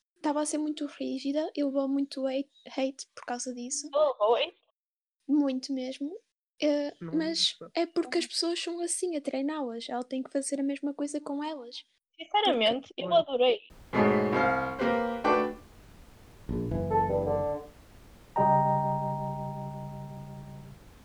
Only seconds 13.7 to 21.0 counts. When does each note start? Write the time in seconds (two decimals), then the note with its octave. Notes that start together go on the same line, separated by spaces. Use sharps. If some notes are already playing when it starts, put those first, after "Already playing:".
13.93 G#2 B2 G#3 A3 B3 C#4
14.33 C2 C5 F5
14.79 A#3 G4 B4 C5
15.24 A3 D4 F#4 B4 G5 D6
16.49 A#1
16.71 F#1 E3
16.90 A4
17.09 G2
17.26 D3
18.36 C#3 G3 G4 D#5 G5 A#5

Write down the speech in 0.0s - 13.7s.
estava a ser muito rígida e levou muito hate, hate por causa disso, Oh, oi. muito mesmo. Eh, Não- mas é porque as pessoas são assim a treiná-las, ela tem que fazer a mesma coisa com elas. Sinceramente, eu adorei.